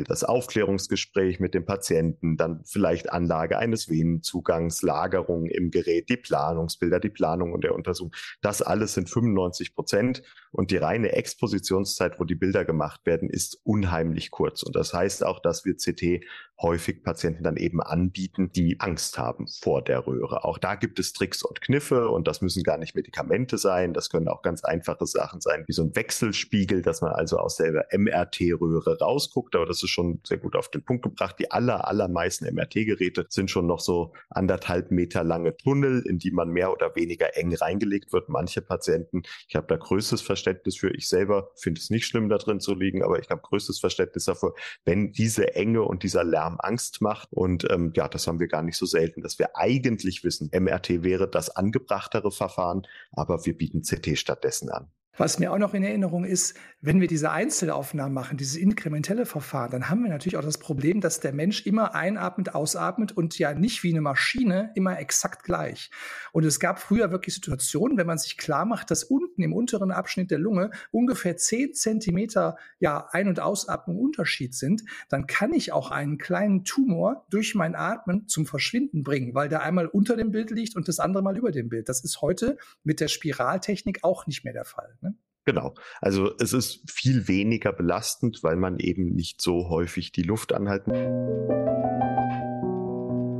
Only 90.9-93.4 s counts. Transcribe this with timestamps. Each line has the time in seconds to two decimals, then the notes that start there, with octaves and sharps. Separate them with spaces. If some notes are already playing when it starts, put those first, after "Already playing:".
Already playing: B2 C5
91.05 B2
91.27 A3
91.49 C4 D5
91.67 E5
91.72 B2
91.84 F#5
91.95 B2
92.01 G5
92.17 B2 G5
92.41 B2
92.63 F#3
92.86 B3
93.09 B2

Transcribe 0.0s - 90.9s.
Das Aufklärungsgespräch mit dem Patienten, dann vielleicht Anlage eines Venenzugangs, Lagerung im Gerät, die Planungsbilder, die Planung und der Untersuchung. Das alles sind 95 Prozent und die reine Expositionszeit, wo die Bilder gemacht werden, ist unheimlich kurz. Und das heißt auch, dass wir CT häufig Patienten dann eben anbieten, die Angst haben vor der Röhre. Auch da gibt es Tricks und Kniffe und das müssen gar nicht Medikamente sein. Das können auch ganz einfache Sachen sein, wie so ein Wechselspiegel, dass man also aus der MRT-Röhre rausguckt. Aber das ist schon sehr gut auf den Punkt gebracht. Die aller, allermeisten MRT-Geräte sind schon noch so anderthalb Meter lange Tunnel, in die man mehr oder weniger eng reingelegt wird. Manche Patienten, ich habe da größtes Verständnis für. Ich selber finde es nicht schlimm, da drin zu liegen, aber ich habe größtes Verständnis dafür, wenn diese Enge und dieser Lärm Angst macht. Und ähm, ja, das haben wir gar nicht so selten, dass wir eigentlich wissen, MRT wäre das angebrachtere Verfahren, aber wir bieten CT stattdessen an. Was mir auch noch in Erinnerung ist, wenn wir diese Einzelaufnahmen machen, dieses inkrementelle Verfahren, dann haben wir natürlich auch das Problem, dass der Mensch immer einatmet, ausatmet und ja nicht wie eine Maschine immer exakt gleich. Und es gab früher wirklich Situationen, wenn man sich klar macht, dass unten im unteren Abschnitt der Lunge ungefähr zehn Zentimeter ja Ein- und Ausatmung Unterschied sind, dann kann ich auch einen kleinen Tumor durch mein Atmen zum Verschwinden bringen, weil der einmal unter dem Bild liegt und das andere mal über dem Bild. Das ist heute mit der Spiraltechnik auch nicht mehr der Fall. Genau. Also es ist viel weniger belastend, weil man eben nicht so häufig die Luft anhalten